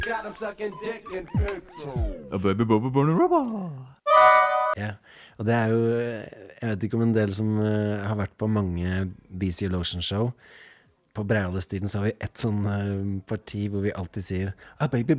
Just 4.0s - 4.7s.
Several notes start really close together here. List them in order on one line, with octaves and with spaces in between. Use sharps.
D5 D#5 B5 F#5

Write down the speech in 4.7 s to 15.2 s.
Ja, og det er jo Jeg vet ikke om en del som uh, har vært på mange BC Lotion-show. På Breialestiden så har vi ett sånn uh, parti hvor vi alltid sier A baby